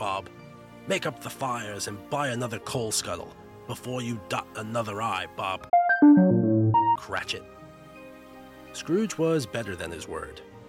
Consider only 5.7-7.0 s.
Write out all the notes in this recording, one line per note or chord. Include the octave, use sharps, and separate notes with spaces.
F5
G6
D4
F#3
A#2
A2
A#5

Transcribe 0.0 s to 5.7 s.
Bob. Make up the fires and buy another coal scuttle before you dot another I, Bob